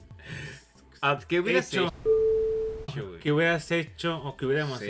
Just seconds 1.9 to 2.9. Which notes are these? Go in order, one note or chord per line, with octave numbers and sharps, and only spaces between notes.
A4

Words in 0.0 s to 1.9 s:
Ah, ¿Qué hubieras hecho?